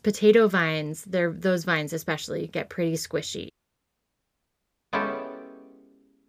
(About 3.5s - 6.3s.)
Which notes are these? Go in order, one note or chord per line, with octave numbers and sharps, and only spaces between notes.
G#3 B3 C#4 E4 G4 A4